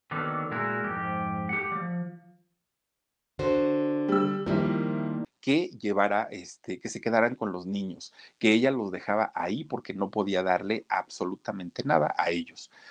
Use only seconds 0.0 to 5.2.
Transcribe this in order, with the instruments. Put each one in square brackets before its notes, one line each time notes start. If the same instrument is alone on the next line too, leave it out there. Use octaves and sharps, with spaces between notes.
[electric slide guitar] D3 D#3 F#3 A#3 B3
A#2 G#3 E4 F#4 A#4
F2 G#2 G4
G4 F#5
F3 G3
[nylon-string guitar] D3 F#4 C5
[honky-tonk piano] G3 E6
[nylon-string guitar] D#3 G3 A#3 [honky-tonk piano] F3 E4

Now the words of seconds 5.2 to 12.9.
que llevara, este, que se quedaran con los niños, que ella los dejaba ahí porque no podía darle absolutamente nada a ellos.